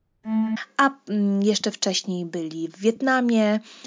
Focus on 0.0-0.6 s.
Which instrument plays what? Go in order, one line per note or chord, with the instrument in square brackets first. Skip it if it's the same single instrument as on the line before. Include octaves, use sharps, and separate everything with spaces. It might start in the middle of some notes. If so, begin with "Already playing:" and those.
[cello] A3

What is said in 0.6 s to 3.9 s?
a mm, jeszcze wcześniej byli w Wietnamie,